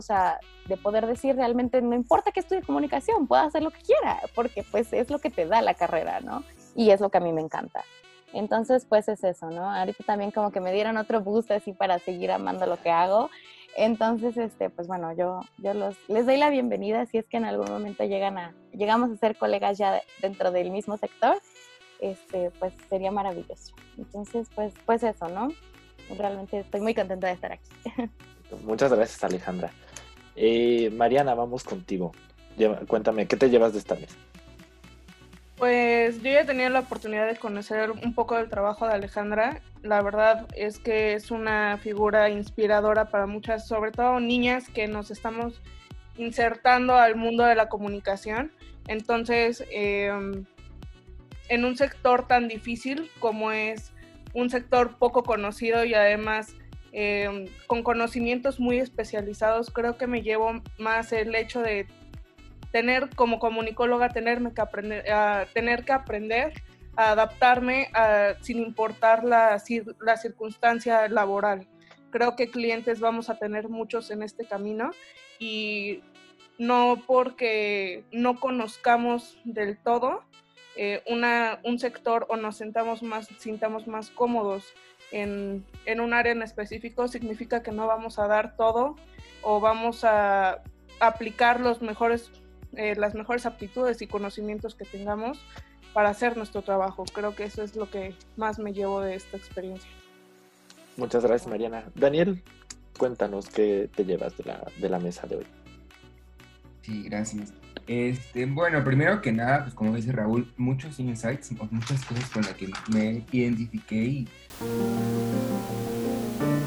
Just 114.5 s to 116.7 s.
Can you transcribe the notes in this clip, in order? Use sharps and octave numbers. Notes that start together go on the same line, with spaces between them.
A#2 A#3
G3
A#2
G3
G3 C4
G3
A#2
A#2
G#3 C4
G#3
D3 G#3 D4